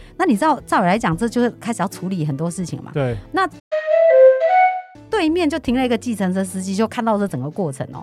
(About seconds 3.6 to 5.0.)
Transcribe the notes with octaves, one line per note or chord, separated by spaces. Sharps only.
D#5
E5
C5
E5
F#5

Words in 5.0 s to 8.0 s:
对面就停了一个计程车司机，就看到这整个过程哦、喔。